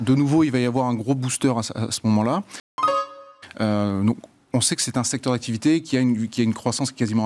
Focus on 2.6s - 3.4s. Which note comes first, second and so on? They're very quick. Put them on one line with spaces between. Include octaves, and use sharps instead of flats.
C6 D#6 C#5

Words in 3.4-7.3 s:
Euh, donc on sait que c'est un secteur d'activité qui, a une, qui a une croissance quasiment